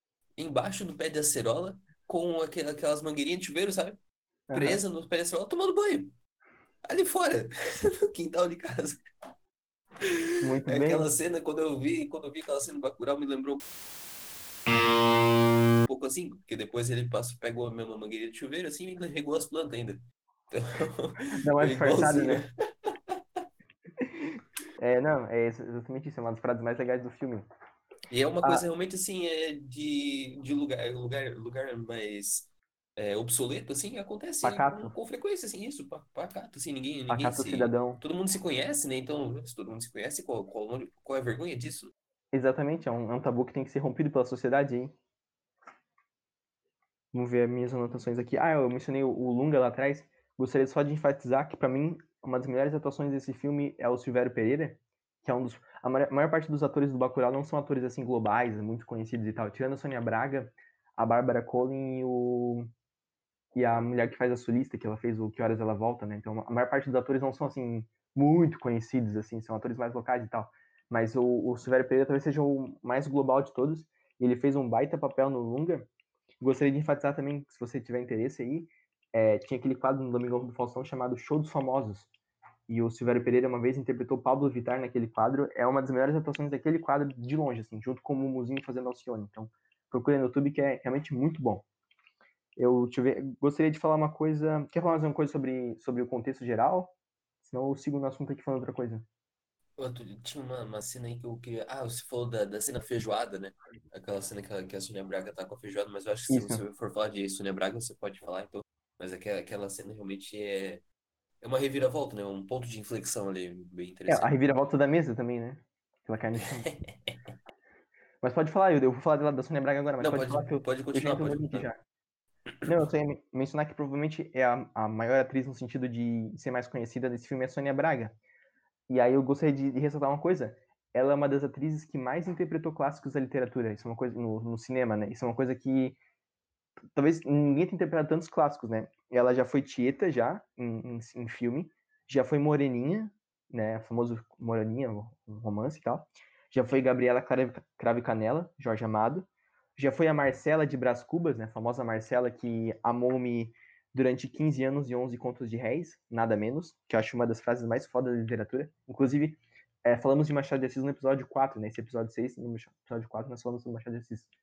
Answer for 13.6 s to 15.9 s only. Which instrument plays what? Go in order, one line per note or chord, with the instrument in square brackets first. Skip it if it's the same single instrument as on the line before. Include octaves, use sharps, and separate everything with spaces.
[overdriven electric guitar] A#2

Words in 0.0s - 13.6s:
embaixo do pé de acerola, com aquelas mangueirinhas de chuveiro, sabe? Presa uhum. no pé de acerola, tomando banho. Ali fora, no quintal de casa. Muito é bem. Aquela cena, quando eu vi, quando eu vi aquela cena do Bacurau, me lembrou um